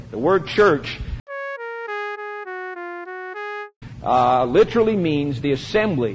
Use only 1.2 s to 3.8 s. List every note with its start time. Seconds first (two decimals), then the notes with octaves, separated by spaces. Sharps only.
1.28 C#5
1.58 A#4
1.88 G#4
2.17 G#4
2.46 F#4
2.76 F4
3.06 F#4
3.34 G#4